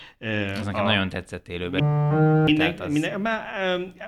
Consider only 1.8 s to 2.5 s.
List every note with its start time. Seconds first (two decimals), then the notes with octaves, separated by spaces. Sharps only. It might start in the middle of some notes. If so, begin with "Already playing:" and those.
Already playing: D3
2.10 D#3